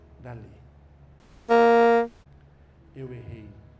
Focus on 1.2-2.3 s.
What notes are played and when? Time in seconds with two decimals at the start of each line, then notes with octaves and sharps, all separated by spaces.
1.50 A#3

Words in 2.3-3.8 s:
Eu errei